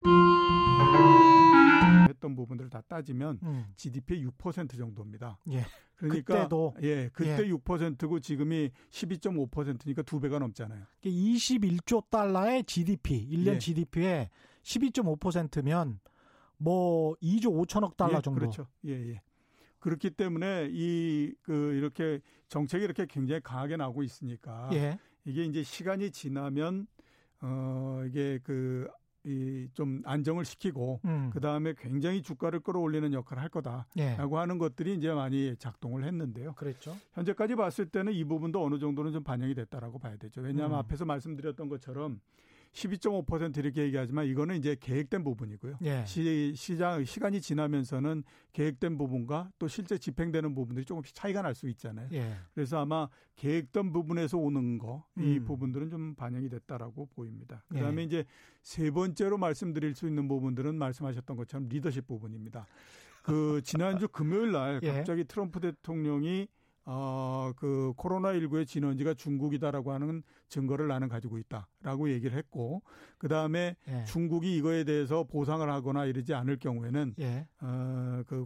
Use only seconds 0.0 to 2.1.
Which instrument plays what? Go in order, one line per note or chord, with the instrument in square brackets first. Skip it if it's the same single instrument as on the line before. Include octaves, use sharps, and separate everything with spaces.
[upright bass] F3 [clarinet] F4
[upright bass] E3
C3
C#3
[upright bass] D3 [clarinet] E4
[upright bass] E3
[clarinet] C#4
D4
[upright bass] F3 [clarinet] D#4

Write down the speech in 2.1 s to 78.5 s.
했던 부분들을 다 따지면 음. GDP의 6% 정도입니다. 예. 그러니까 그때도 예, 그때 예. 6%고 지금이 12.5%니까 두 배가 넘잖아요. 21조 달러의 GDP, 1년 예. GDP의 12.5%면 뭐 2조 5천억 달러 예, 정도. 그렇죠. 예, 예. 그렇기 때문에 이그 이렇게 정책이 이렇게 굉장히 강하게 나오고 있으니까 예. 이게 이제 시간이 지나면 어 이게 그이좀 안정을 시키고 음. 그 다음에 굉장히 주가를 끌어올리는 역할을 할 거다라고 예. 하는 것들이 이제 많이 작동을 했는데요. 그렇죠. 현재까지 봤을 때는 이 부분도 어느 정도는 좀 반영이 됐다라고 봐야 되죠. 왜냐하면 음. 앞에서 말씀드렸던 것처럼 12.5% 이렇게 얘기하지만 이거는 이제 계획된 부분이고요. 예. 시, 시장 시간이 지나면서는 계획된 부분과 또 실제 집행되는 부분들이 조금씩 차이가 날수 있잖아요. 예. 그래서 아마 계획된 부분에서 오는 거이 음. 부분들은 좀 반영이 됐다라고 보입니다. 그다음에 예. 이제 세 번째로 말씀드릴 수 있는 부분들은 말씀하셨던 것처럼 리더십 부분입니다. 그 지난주 금요일 날 예. 갑자기 트럼프 대통령이 어, 그 코로나19의 진원지가 중국이다라고 하는 증거를 나는 가지고 있다라고 얘기를 했고 그 다음에 예. 중국이 이거에 대해서 보상을 하거나 이러지 않을 경우에는 예. 어, 그